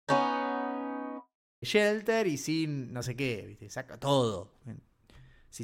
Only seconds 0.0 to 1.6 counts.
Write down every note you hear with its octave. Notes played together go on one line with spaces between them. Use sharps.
B3 C#4 D#4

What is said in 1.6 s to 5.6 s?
shelter y sin no sé qué, ¿viste? saca todo. Si